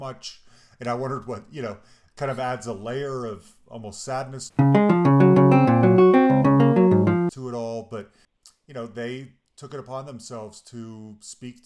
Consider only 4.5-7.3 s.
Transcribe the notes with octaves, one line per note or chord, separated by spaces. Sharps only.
C#3
G#3
F3
C#3
F#3
C#3
C4
A#2
F#3
F#4
C4
C#2
C#3
A#3
F#3
G#2
F3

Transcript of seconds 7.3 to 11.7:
to it all. But you know they took it upon themselves to speak